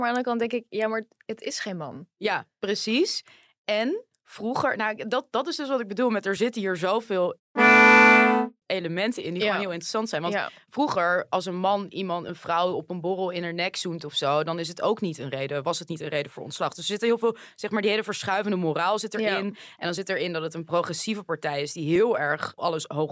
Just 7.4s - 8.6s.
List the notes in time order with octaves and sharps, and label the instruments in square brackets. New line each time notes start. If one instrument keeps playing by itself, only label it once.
[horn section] A3 B3 [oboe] D4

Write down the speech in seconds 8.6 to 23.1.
elementen in die Ja. gewoon heel interessant zijn. Want ja. vroeger, als een man iemand, een vrouw op een borrel in haar nek zoent of zo, dan is het ook niet een reden, was het niet een reden voor ontslag. Dus er zit heel veel, zeg maar, die hele verschuivende moraal zit erin. Ja. En dan zit erin dat het een progressieve partij is die heel erg alles hoog